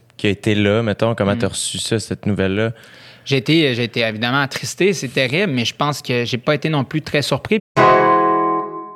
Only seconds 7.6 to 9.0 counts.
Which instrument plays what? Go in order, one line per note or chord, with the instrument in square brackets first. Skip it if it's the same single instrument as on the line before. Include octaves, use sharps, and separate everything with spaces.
[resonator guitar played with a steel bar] E3 G#3 E4 F#4 C5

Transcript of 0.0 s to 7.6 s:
qui a été là, mettons, comment Mm. t'as reçu ça, cette nouvelle-là? J'ai été, j'ai été évidemment attristé, c'est terrible, mais je pense que j'ai pas été non plus très surpris.